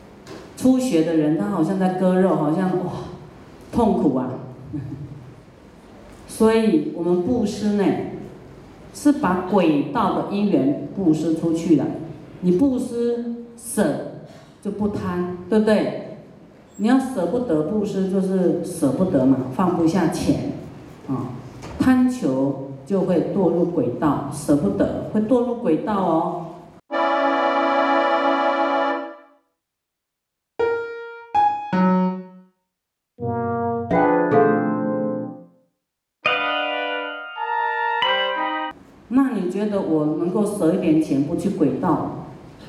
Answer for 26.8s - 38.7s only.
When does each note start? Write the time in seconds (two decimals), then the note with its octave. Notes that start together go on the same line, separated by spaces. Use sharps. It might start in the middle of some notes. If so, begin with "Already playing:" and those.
26.92 B3 C#4 E4 D5
30.59 A#4
31.35 G#5
31.73 F#3
33.20 G2 B2 A#3
33.91 F3 D4 G#4 B4 E5 F#5 G5
34.31 B2 D#3 A3 C4 G#4 A4 C5 F5
36.26 D4 B4 D#5 F5 F#5
37.37 A#4 A5 A#5
38.02 G3 C5 B5
38.36 C4 D#4